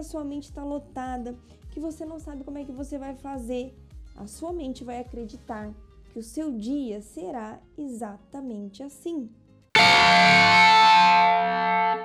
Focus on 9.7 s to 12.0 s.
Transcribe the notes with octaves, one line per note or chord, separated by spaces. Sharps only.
A4 F5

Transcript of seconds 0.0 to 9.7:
sua mente está lotada, que você não sabe como é que você vai fazer, a sua mente vai acreditar que o seu dia será exatamente assim.